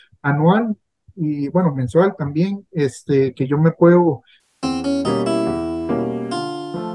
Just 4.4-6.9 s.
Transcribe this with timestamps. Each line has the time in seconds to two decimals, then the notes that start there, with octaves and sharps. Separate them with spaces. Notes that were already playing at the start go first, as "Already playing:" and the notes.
4.63 E2 C4
4.84 C#4
5.05 B2 G3 A#3 C#4 D#4
5.26 E4
5.47 E2
5.89 B2 G3 A#3 C#4
6.31 D3 F4
6.74 F3 A3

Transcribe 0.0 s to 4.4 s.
anual y bueno, mensual también, este, que yo me puedo